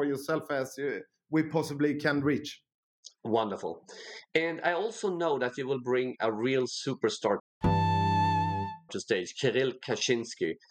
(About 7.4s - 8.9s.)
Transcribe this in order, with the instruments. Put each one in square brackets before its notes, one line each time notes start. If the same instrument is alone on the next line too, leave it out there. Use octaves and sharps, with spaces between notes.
[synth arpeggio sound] G2 [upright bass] E3 [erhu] A5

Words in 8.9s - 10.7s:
to stage, Kirill Kaczynski.